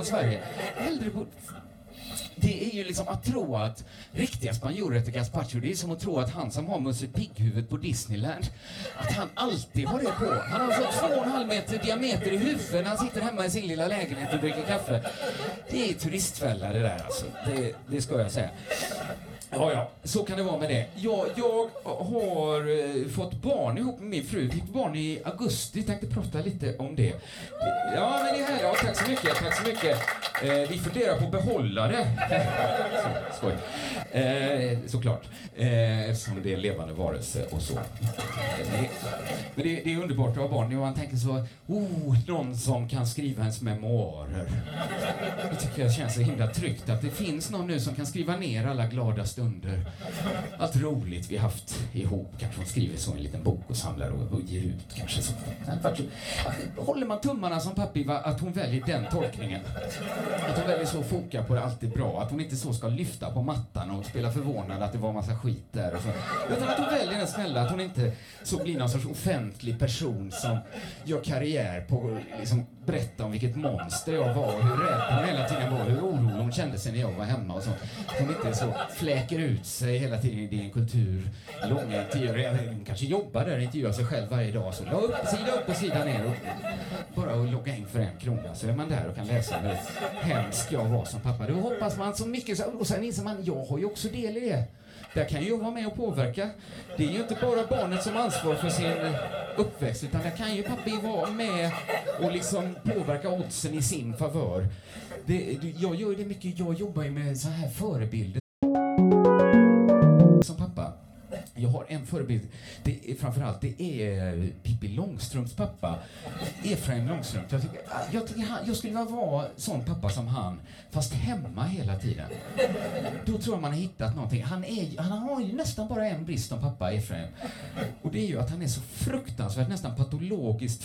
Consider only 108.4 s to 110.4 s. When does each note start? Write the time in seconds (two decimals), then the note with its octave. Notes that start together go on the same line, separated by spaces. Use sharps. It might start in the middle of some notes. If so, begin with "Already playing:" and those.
108.63 C#4
108.75 F#5
108.98 F#3
109.11 G#4
109.25 B4
109.39 C#5
109.53 A#3
109.89 D5
110.02 D#3
110.20 F3